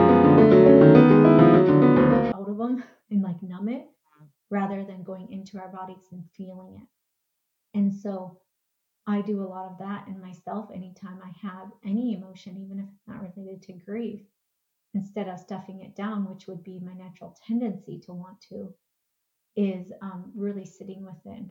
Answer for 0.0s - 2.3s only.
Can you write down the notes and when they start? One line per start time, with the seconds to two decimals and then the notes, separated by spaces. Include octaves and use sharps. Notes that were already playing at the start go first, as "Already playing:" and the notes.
Already playing: F#2 F3 G#3
0.09 B3
0.24 D3
0.38 A3
0.51 F#3
0.66 C#4
0.81 D#3
0.95 B3
1.10 G#3
1.25 E4
1.39 F3
1.54 F#3
1.68 D3
1.82 B3
1.96 D2
2.11 A#3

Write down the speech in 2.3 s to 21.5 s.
out of them and like numb it rather than going into our bodies and feeling it. And so i do a lot of that in myself anytime i have any emotion even if it's not related to grief instead of stuffing it down which would be my natural tendency to want to is um, really sitting with it and